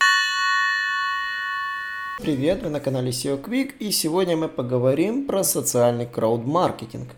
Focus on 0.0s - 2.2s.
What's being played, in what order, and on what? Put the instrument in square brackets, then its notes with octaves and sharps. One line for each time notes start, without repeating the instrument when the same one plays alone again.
[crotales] C#6 F#6 A6 A#6 F#7